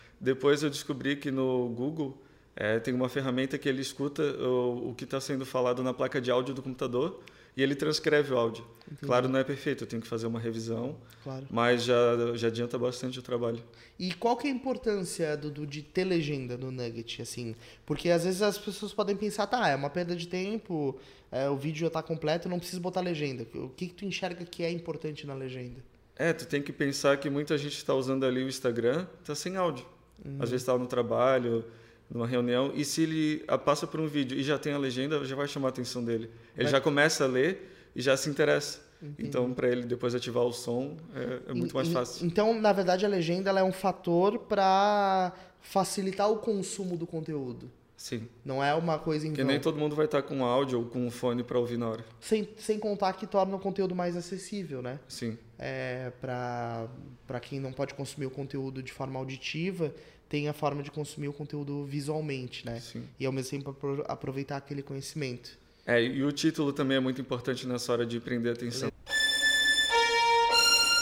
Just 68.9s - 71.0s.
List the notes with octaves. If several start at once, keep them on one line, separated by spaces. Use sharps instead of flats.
A6
A#4
F6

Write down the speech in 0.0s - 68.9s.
Depois eu descobri que no Google é, tem uma ferramenta que ele escuta o, o que está sendo falado na placa de áudio do computador e ele transcreve o áudio. Entendi. Claro, não é perfeito, eu tenho que fazer uma revisão, claro. mas já, já adianta bastante o trabalho. E qual que é a importância do, do, de ter legenda no Nugget, assim? Porque às vezes as pessoas podem pensar, tá, é uma perda de tempo, é, o vídeo já está completo, não preciso botar legenda. O que, que tu enxerga que é importante na legenda? É, tu tem que pensar que muita gente está usando ali o Instagram, está sem áudio. Uhum. Às vezes está no trabalho, numa reunião, e se ele passa por um vídeo e já tem a legenda, já vai chamar a atenção dele. Ele vai... já começa a ler e já se interessa. Entendi. Então, para ele depois ativar o som, é, é muito mais fácil. Então, na verdade, a legenda é um fator para facilitar o consumo do conteúdo. Sim. Não é uma coisa em Porque nem todo mundo vai estar com áudio ou com um fone para ouvir na hora. Sem, sem contar que torna o conteúdo mais acessível, né? Sim. É, para quem não pode consumir o conteúdo de forma auditiva, tem a forma de consumir o conteúdo visualmente, né? Sim. E ao mesmo tempo aproveitar aquele conhecimento. É, e o título também é muito importante nessa hora de prender atenção.